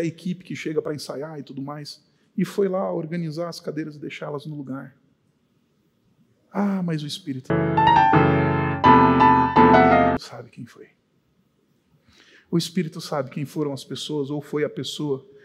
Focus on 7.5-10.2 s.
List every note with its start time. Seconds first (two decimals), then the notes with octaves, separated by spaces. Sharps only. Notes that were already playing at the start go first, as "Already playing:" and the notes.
Already playing: F#2 C#3 E3 A3
7.77 A5
7.87 A#5
7.96 G5 A5
8.13 F#2 C#3 E3 A3
8.84 E2 C3 F3 A3 A5 B5
9.20 A5 B5
9.56 E2 C3 F3 A3 A5 B5
9.74 E5 F#5
9.91 D#5 F5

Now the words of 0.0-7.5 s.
equipe que chega para ensaiar e tudo mais, e foi lá organizar as cadeiras e deixá-las no lugar. Ah, mas o Espírito